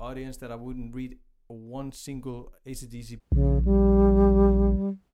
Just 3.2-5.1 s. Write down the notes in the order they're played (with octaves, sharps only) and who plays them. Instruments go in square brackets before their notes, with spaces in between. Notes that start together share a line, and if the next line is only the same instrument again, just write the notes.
[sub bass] A#1 [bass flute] C#3
[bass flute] G3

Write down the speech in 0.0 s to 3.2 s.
audience that I wouldn't read one single ACDC